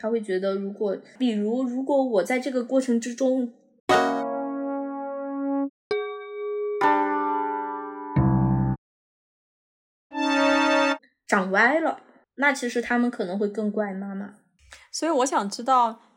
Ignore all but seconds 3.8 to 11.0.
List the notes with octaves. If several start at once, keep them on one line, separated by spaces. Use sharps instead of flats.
A#3 C#4 E4 F#4 D#5 F#5
G#4
G3 D4
C2 F#3
C#4 D#4 A5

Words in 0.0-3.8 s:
他会觉得，如果比如如果我在这个过程之中